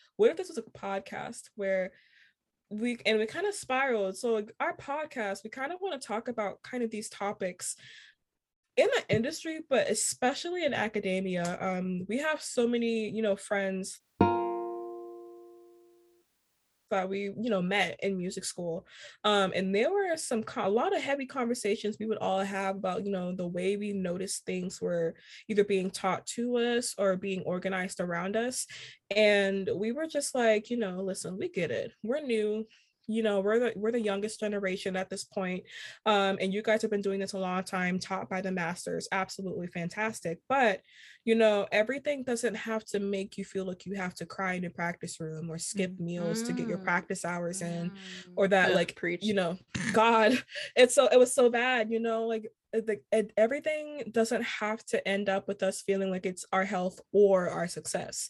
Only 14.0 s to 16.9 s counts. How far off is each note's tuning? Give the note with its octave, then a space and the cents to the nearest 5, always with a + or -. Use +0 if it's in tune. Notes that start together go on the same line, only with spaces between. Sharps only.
F4 +0 A#4 +0 G#5 +5